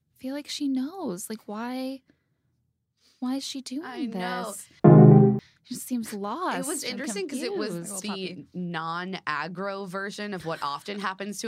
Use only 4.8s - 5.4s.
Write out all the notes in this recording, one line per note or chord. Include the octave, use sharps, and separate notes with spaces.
C3 D#3 G#3 F4
F#4
G4